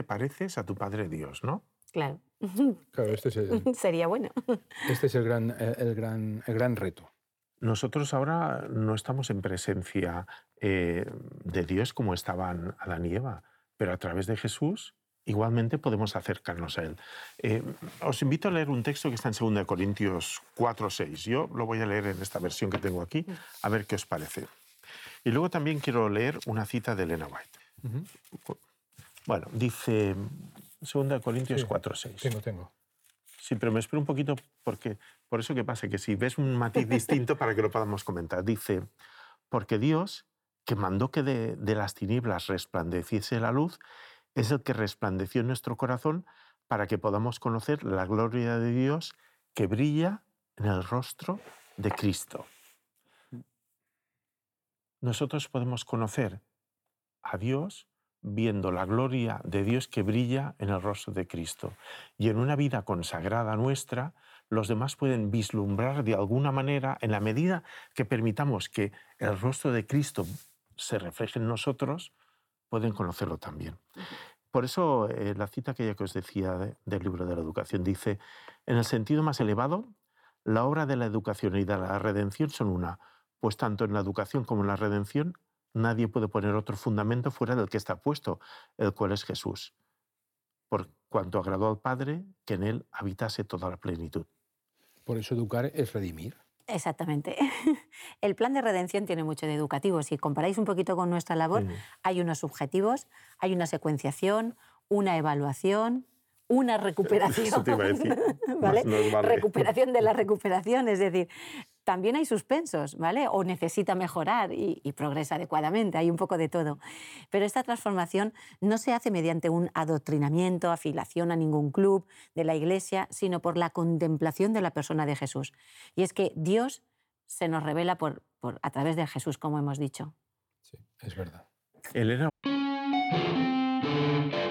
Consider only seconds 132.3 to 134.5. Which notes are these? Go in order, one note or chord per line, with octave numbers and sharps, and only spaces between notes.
C#4
F#5
E3 F#3 F4 G#4 A4
C4
D3 C#4 A4
F4 A4 D5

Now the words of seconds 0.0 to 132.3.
pareces a tu Padre Dios, ¿no? Claro. Claro, este es el, sería bueno. Este es el gran, el, gran, el gran reto. Nosotros ahora no estamos en presencia eh, de Dios como estaban Adán y Eva, pero a través de Jesús igualmente podemos acercarnos a Él. Eh, os invito a leer un texto que está en 2 Corintios 4, 6. Yo lo voy a leer en esta versión que tengo aquí, a ver qué os parece. Y luego también quiero leer una cita de Elena White. Bueno, dice 2 Corintios 4, 6. Tengo, tengo. Sí, pero me espero un poquito porque por eso que pasa que si ves un matiz distinto para que lo podamos comentar. Dice, porque Dios, que mandó que de, de las tinieblas resplandeciese la luz, es el que resplandeció en nuestro corazón para que podamos conocer la gloria de Dios que brilla en el rostro de Cristo. Nosotros podemos conocer a Dios viendo la gloria de Dios que brilla en el rostro de Cristo. Y en una vida consagrada nuestra, los demás pueden vislumbrar de alguna manera, en la medida que permitamos que el rostro de Cristo se refleje en nosotros, pueden conocerlo también. Por eso eh, la cita aquella que os decía del libro de la educación dice, en el sentido más elevado, la obra de la educación y de la redención son una, pues tanto en la educación como en la redención nadie puede poner otro fundamento fuera del que está puesto, el cual es Jesús, por cuanto agradó al Padre que en él habitase toda la plenitud. Por eso educar es redimir. Exactamente. El plan de redención tiene mucho de educativo. Si comparáis un poquito con nuestra labor, hay unos objetivos, hay una secuenciación, una evaluación, una recuperación. Eso te iba a decir. ¿Vale? Recuperación de la recuperación, es decir, también hay suspensos, ¿vale? O necesita mejorar y, progresa adecuadamente, hay un poco de todo. Pero esta transformación no se hace mediante un adoctrinamiento, afiliación a ningún club de la Iglesia, sino por la contemplación de la persona de Jesús. Y es que Dios se nos revela por, a través de Jesús, como hemos dicho. Sí, es verdad. Elena